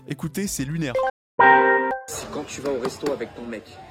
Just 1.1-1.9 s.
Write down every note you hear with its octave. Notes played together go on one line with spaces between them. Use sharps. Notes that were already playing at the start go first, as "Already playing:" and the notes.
C4 G4 A#4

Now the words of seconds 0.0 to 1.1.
Écoutez, c'est lunaire.